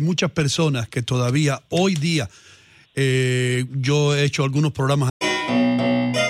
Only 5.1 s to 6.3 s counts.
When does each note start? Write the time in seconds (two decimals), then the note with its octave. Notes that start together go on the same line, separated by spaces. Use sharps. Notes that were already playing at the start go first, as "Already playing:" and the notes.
5.21 D#3 F#4 B4
5.48 B1
5.79 B1
6.14 B4 D#5 F5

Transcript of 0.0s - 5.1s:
muchas personas que todavía hoy día, eh, yo he hecho algunos programas